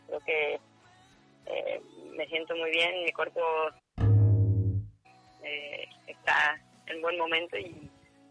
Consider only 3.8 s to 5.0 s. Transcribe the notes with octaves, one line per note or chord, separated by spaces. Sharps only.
G#1 F#2